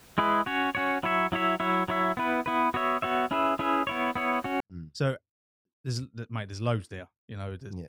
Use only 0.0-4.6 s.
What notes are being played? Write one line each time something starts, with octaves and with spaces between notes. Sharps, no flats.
G#3 E4 G#4 B4
C#4 F#4 C#5
C#4 F#4 C#5
F#3 E4 C#5 E5
F#3 E4 C#5 E5
F#3 E4 C#5 E5
F#3 E4 C#5 E5
B3 E4 B4
B3 E4 B4
B3 F#4 C#5 E5
B3 F#4 C#5 E5
C#4 E4 G#4 B4 E5
C#4 E4 G#4 B4 E5
B3 E4 C#5
B3 E4 C#5
C#4 F#4